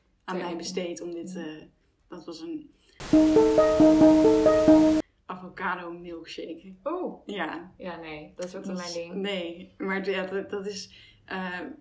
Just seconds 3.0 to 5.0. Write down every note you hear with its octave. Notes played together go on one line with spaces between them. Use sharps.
D#4
A4
D#5
D#4
D#4
A4
D#5
D#4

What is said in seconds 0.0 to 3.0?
aan mij besteed om dit... Eh, dat was een